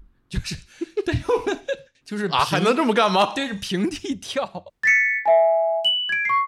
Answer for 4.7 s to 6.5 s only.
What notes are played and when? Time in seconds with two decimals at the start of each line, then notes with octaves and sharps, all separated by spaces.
4.83 A6 B6 C#7
5.26 E5 G#5
5.85 F#7
6.09 G#6 D7
6.25 C#6 C7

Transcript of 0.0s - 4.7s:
就是对，就是啊，还能这么干吗？对着平地跳。